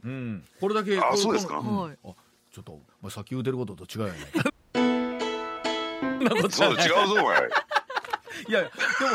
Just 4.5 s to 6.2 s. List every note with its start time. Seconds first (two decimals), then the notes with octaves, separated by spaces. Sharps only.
4.75 B3 E4 A4 E5
5.20 E4 A4 E5
5.64 E4 A4 E5
6.02 C4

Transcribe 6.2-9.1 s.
そう、違うぞ、お前。いや、でも、